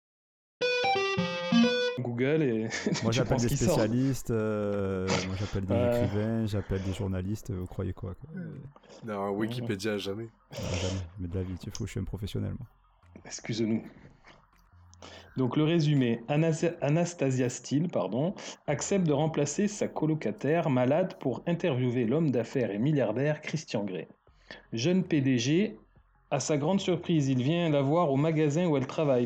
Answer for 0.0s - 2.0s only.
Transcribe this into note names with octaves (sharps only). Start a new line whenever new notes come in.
B4
G5
G4
F3
A#3
B4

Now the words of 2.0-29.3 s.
Google et Moi, tu j'appelle des spécialistes, euh, moi, j'appelle des écrivains, j'appelle des journalistes, vous croyez quoi, quoi Euh, Non, Wikipédia, jamais. ah, jamais. Mais de la vie, tu fou, je suis un professionnel, moi. Excuse-nous. Donc le résumé, Anas- Anastasia Steele pardon, accepte de remplacer sa colocataire malade pour interviewer l'homme d'affaires et milliardaire Christian Grey. Jeune PDG, à sa grande surprise, il vient la voir au magasin où elle travaille,